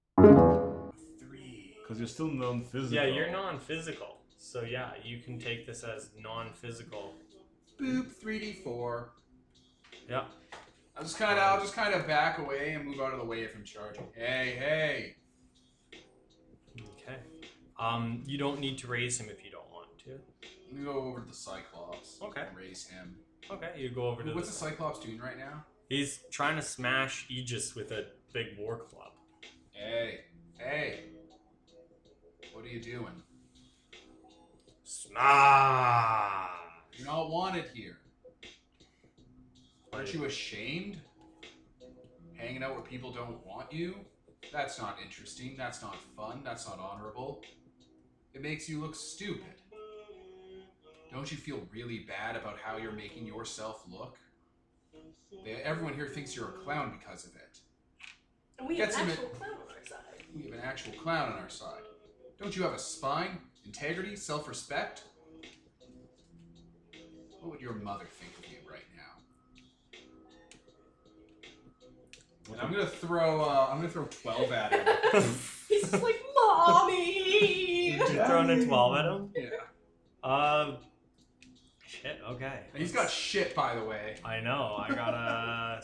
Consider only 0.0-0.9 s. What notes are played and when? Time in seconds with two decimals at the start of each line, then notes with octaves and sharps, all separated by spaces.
0.18 F#2
0.24 G#3
0.30 C#3
0.36 E2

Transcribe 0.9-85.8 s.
with three. Because you're still non-physical. Yeah, you're non physical. So, yeah, you can take this as non physical. Boop, 3d4. Yeah. I'll just kind of, I'll just kind of back away and move out of the way if I'm charging. Hey, hey. Okay. Um, you don't need to raise him if you don't want to. Let me go over to the Cyclops. Okay. and Raise him. Okay, you go over to the. What's the the. Cyclops doing right now? He's trying to smash Aegis with a big war club. Hey, hey. What are you doing? Smash! You're not wanted here. Aren't you ashamed? Hanging out where people don't want you? That's not interesting. That's not fun. That's not honorable. It makes you look stupid. Don't you feel really bad about how you're making yourself look? They, everyone here thinks you're a clown because of it. And we have Get an some actual clown on our side. We have an actual clown on our side. Don't you have a spine, integrity, self respect? What would your mother think of you right now? And I'm gonna throw. Uh, I'm gonna throw twelve at him. He's just like, mommy. You're throwing a 12 at him? yeah. Uh. Shit, okay. And he's got shit, by the way. I know, I gotta